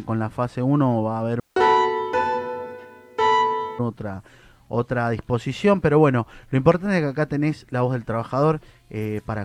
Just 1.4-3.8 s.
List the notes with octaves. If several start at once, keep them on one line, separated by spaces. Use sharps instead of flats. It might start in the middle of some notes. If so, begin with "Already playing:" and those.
F#4
A4 B5
B4 A5
A4 B5